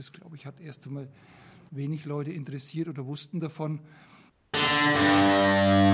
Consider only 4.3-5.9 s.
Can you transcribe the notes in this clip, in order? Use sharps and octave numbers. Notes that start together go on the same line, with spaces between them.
D3
G2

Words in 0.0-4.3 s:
Das glaube ich hat erst einmal wenig Leute interessiert oder wussten davon.